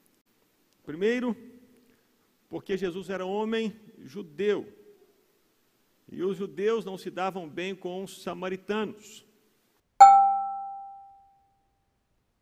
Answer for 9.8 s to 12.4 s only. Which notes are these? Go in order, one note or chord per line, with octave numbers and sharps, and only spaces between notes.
G5 E6